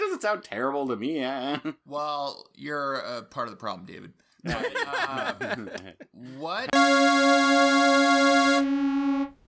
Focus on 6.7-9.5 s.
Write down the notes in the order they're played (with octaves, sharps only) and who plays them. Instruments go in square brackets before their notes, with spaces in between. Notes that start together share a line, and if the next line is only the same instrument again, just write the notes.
[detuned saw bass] C#4 [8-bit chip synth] C#5 F5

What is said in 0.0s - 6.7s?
doesn't sound terrible to me. Yeah. Well, you're uh, part of the problem, David. But, uh, what